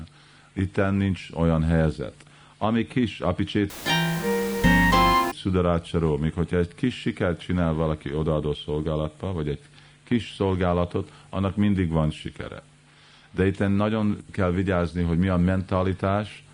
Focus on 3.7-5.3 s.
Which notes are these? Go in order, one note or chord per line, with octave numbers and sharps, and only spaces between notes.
E3 F4 G5 A#5
G3 A#4
G1 F3 B3 C#4 C5 A#5
A#3 C4 E4 F4 C6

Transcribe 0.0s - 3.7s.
Itten nincs olyan helyzet. Ami kis apicsét